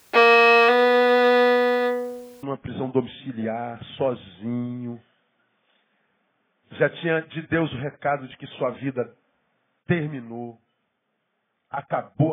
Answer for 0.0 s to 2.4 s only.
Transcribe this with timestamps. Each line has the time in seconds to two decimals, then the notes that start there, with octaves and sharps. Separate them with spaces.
0.14 A#3
0.68 B3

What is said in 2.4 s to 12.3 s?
numa prisão domiciliar, sozinho. Já tinha de Deus o recado de que sua vida terminou. Acabou